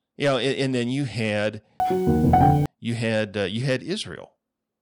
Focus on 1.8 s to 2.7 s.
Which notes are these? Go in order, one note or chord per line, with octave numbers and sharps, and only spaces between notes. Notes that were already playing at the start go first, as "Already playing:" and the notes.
Already playing: F#5
F#3
D#2
F1
F#5
D3 G5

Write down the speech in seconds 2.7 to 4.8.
you had uh, you had Israel